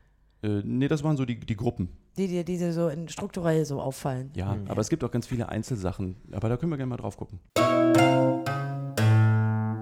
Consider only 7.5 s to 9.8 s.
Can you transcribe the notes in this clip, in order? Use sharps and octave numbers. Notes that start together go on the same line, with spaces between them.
B2 E4 C#5
C3 F5
C#3
A2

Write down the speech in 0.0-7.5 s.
Äh, nee, das waren so die, die Gruppen. Die dir diese so in, strukturell so auffallen. Ja, aber es gibt auch ganz viele Einzelsachen. Aber da können wir gerne mal drauf gucken.